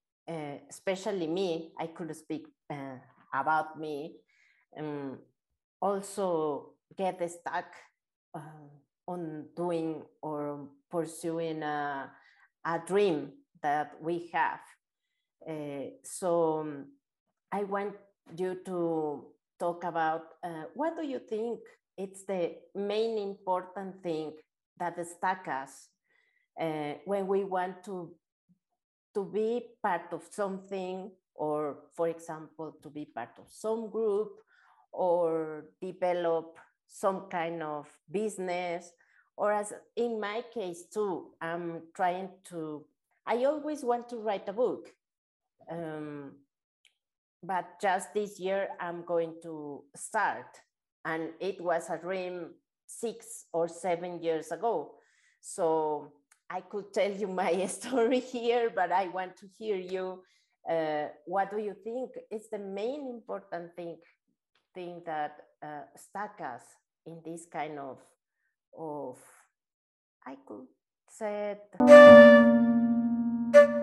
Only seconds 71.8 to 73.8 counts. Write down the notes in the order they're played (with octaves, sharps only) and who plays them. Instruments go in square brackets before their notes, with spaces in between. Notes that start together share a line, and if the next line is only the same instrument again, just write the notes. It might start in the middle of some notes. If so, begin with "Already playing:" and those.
Already playing: [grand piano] B3 D4
[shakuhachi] D5
[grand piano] A#3
[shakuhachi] D5